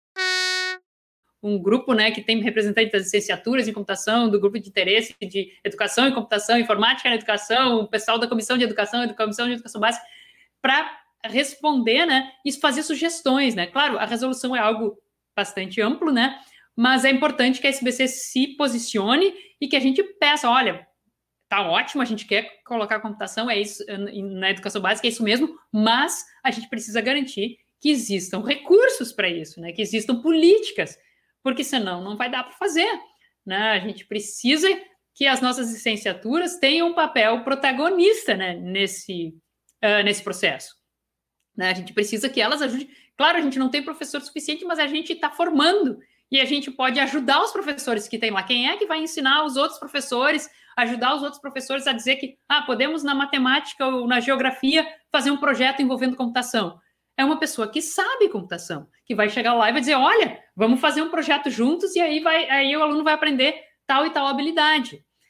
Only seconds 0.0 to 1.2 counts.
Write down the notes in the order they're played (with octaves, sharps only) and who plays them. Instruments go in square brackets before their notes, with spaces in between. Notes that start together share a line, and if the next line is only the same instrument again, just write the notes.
[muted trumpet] F#4